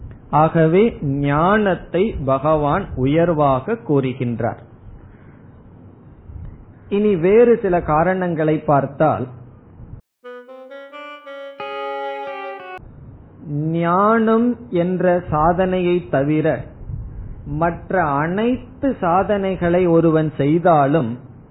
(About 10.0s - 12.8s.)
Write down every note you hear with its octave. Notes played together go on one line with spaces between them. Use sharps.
B3
C4
C#4
D4
C#4
C#4 G#4
G4
F#4